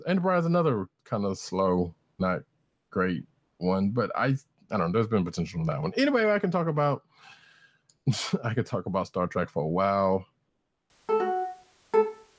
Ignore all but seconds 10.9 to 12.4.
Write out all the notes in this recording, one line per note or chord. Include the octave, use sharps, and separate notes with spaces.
A4
F#4
A4